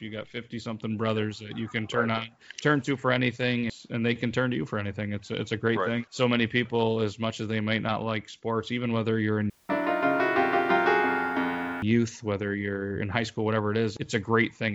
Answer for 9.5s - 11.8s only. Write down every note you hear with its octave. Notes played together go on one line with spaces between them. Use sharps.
F#3 D4 E4
D#4 F4
C#3 D#4 F4
E4 F#4
F2 F4 G4
F4 G4
F#3 F4 G4
F#4 G#4
F2
F2